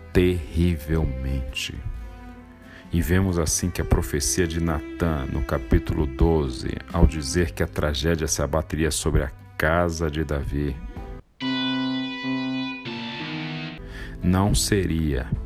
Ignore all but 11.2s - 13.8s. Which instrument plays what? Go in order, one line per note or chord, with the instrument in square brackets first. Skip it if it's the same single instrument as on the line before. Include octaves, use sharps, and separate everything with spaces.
[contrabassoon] C3 [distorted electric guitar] B4
[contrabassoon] C3
[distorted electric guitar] C#2 A5 [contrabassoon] A#2
[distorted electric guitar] E2 [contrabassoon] D#3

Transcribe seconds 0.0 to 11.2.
terrivelmente. E vemos assim que a profecia de Natã, no capítulo 12, ao dizer que a tragédia se abateria sobre a casa de Davi,